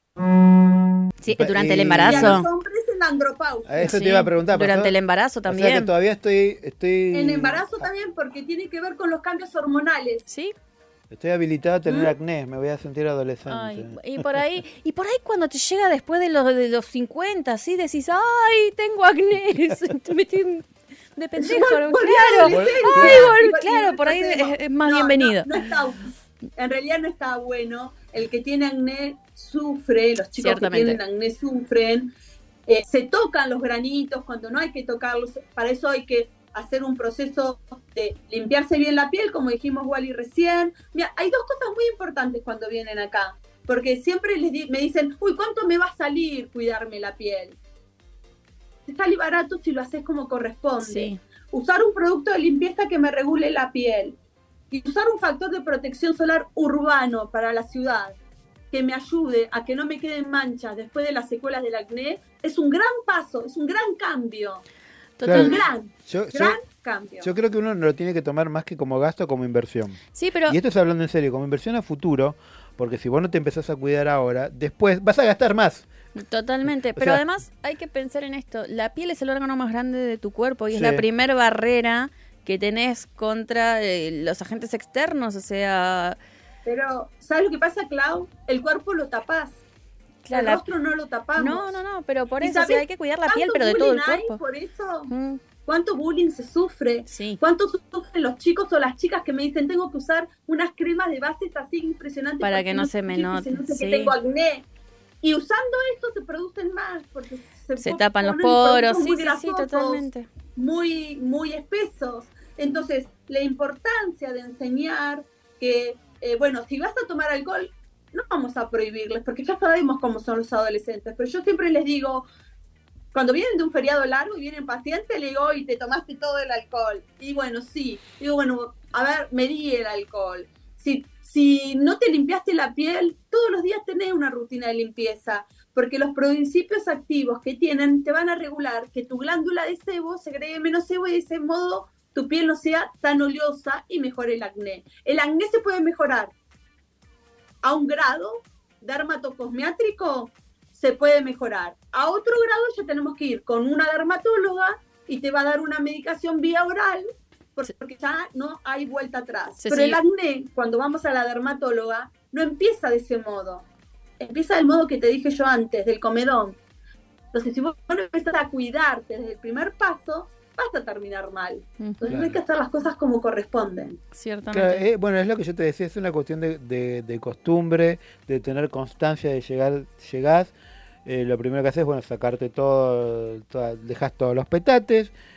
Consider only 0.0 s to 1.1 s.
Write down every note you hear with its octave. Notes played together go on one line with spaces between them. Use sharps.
F#3